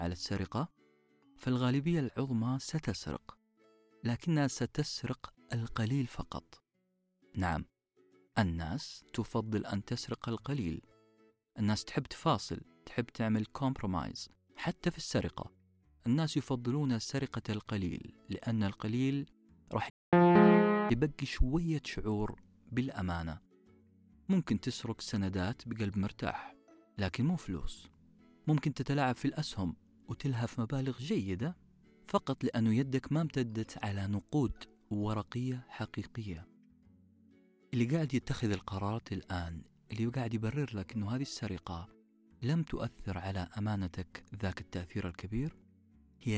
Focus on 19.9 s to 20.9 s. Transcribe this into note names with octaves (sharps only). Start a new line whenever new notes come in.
F3
G#3